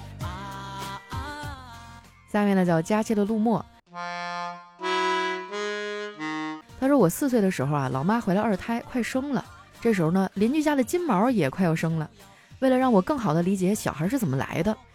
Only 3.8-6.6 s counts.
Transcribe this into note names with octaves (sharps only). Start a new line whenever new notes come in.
F3
F#3 E4 B5
G#3
D#3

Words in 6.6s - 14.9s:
他说我四岁的时候啊，老妈怀了二胎，快生了。这时候呢，邻居家的金毛也快要生了。为了让我更好的理解小孩是怎么来的，